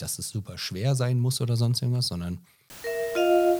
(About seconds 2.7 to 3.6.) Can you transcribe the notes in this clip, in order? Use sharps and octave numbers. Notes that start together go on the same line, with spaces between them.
A#4 E5
F4 D#5 F5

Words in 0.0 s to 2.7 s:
dass es super schwer sein muss oder sonst irgendwas, sondern